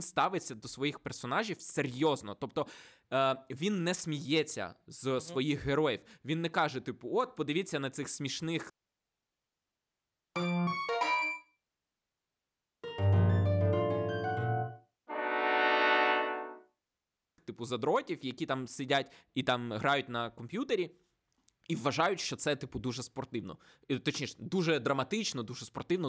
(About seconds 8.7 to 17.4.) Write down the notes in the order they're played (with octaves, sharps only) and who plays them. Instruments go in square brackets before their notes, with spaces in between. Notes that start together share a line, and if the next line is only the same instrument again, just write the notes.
[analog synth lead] F3 [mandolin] D6
[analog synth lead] C#6
[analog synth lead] A#4 [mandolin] F5
[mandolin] D#4 C#5 B5 [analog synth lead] D7
[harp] A#4
G2
A#1
A6
D5
A2
F4
C#4
G6
F#5
A#2
[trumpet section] A3 B3 D4 D#4 F#4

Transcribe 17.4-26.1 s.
типу, задротів, які там сидять і там грають на комп'ютері. І вважають, що це, типу, дуже спортивно. Точніше, дуже драматично, дуже спортивно,